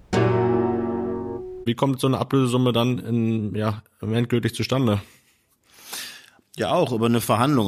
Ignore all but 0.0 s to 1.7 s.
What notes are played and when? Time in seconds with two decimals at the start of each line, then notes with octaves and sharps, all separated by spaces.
0.13 F#2 A#2 F#3 G3 C#4 E4 F#4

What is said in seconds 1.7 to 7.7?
Wie kommt so eine Ablösesumme dann in, ja, endgültig zustande? Ja, auch über eine Verhandlung.